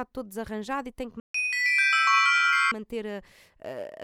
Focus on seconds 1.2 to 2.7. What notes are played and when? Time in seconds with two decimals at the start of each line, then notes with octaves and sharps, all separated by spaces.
1.34 D#7
1.53 B6
1.66 D7
1.78 G6
1.93 E6
2.07 C#6
2.26 F6
2.53 C7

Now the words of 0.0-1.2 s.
todo desarranjado e tem que